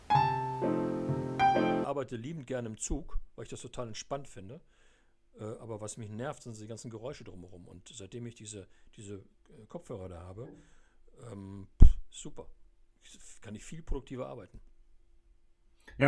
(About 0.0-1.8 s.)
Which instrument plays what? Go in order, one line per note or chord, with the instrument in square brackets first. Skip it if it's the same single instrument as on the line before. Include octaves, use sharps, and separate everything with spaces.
[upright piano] G#5
[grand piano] C3 [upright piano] A5
[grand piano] F3 A3 C4 D#4
C3
[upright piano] G5
[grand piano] F3 A3 C4 D#4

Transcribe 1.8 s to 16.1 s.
arbeite liebend gerne im Zug, weil ich das total entspannt finde. Äh, aber was mich nervt, sind die ganzen Geräusche drumherum. Und seitdem ich diese, diese äh, Kopfhörer da habe, ähm, pff, super. Kann ich viel produktiver arbeiten. Ja,